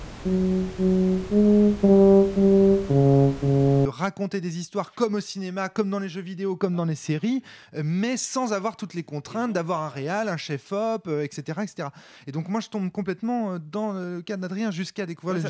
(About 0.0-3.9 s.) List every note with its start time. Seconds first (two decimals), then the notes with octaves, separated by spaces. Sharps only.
0.25 F#3
0.79 F#3
1.31 G#3
1.83 G3
2.36 G3
2.89 C#3
3.43 C#3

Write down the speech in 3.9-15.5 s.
raconter des histoires comme au cinéma, comme dans les jeux vidéo, comme dans les séries, mais sans avoir toutes les contraintes d'avoir un réal, un chef-op, euh, etc., etc. Et donc moi je tombe complètement euh, dans le cas d'Adrien jusqu'à découvrir Ouais, les